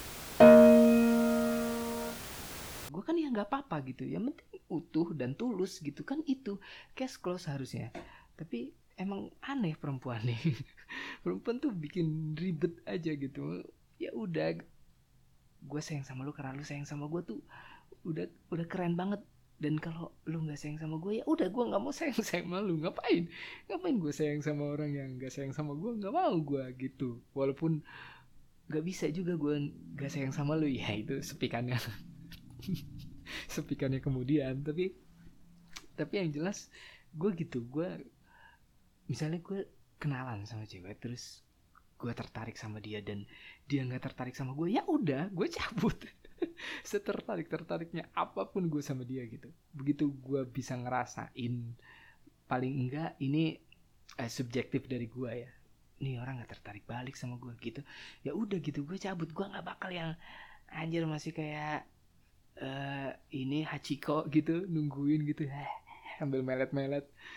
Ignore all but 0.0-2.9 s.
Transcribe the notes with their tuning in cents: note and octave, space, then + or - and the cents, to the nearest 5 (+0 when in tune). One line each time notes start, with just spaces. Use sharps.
A#3 +0 D#5 +0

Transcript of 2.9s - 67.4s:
gue kan ya nggak apa-apa gitu. Yang penting utuh dan tulus gitu kan itu cash close harusnya. Tapi emang aneh perempuan nih perempuan tuh bikin ribet aja gitu. Ya udah gue sayang sama lu karena lu sayang sama gue tuh udah udah keren banget. Dan kalau lu nggak sayang sama gue ya udah gue nggak mau sayang sama lu. Ngapain? Ngapain gue sayang sama orang yang nggak sayang sama gue nggak mau gue gitu. Walaupun nggak bisa juga gue nggak sayang sama lu. Ya itu sepikannya. Sepikannya kemudian. Tapi tapi yang jelas gue gitu. Gue misalnya gue kenalan sama cewek terus gue tertarik sama dia dan dia nggak tertarik sama gue ya udah gue cabut setertarik tertariknya apa pun gue sama dia gitu. Begitu gue bisa ngerasain paling enggak ini eh, subjektif dari gue ya. Ini orang nggak tertarik balik sama gue gitu. Ya udah gitu gue cabut. Gue nggak bakal yang anjir masih kayak uh, ini Hachiko gitu nungguin gitu. Sambil melet-melet